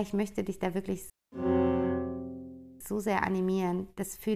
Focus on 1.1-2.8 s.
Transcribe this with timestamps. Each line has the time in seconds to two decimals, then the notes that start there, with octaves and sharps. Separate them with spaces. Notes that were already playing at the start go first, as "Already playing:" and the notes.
1.35 F2 C3 F#3